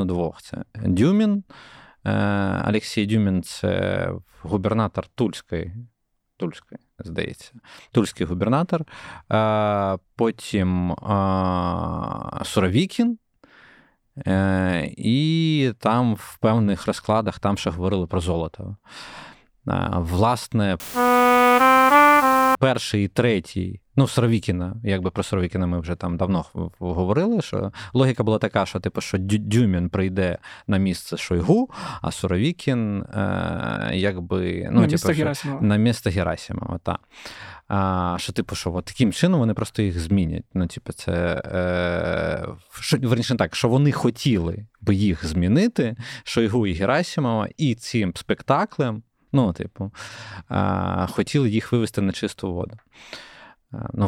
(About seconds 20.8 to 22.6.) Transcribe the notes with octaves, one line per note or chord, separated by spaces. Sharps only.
B3
C4
D4
C4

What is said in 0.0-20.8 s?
двох. Це Дюмін. Е, Олексій Дюмін це губернатор Тульської. Тульської, здається, Тульський губернатор. Потім Суровікін. І там в певних розкладах там ще говорили про Золотого. Власне,